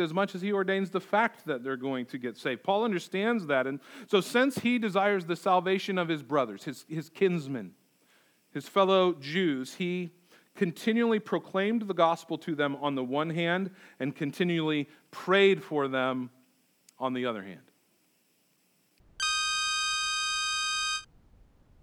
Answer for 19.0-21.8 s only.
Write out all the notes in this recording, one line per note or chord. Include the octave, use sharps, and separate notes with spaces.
D#6 G6